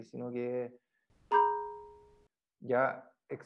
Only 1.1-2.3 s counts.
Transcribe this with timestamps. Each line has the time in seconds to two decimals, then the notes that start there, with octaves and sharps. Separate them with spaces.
1.31 G#4 A#5 B5 D6 G6